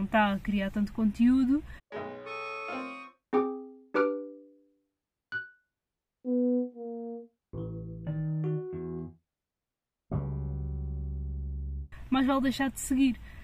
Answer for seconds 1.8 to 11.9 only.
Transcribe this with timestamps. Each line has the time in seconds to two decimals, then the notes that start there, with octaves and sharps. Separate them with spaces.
1.92 B1 G#3 C#5
2.26 A4 C#6 D#6
2.68 C4 F4
3.33 C4 G#4 G5 D6
3.94 D4 G4 B4 D6 F6 D7
5.32 F#6
6.25 B3
6.75 A#3
7.53 A1 E3
8.07 D#3 D5
8.44 F#4
8.73 E2
10.11 C#2 F#3 G3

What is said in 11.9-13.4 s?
mas vale deixar de seguir.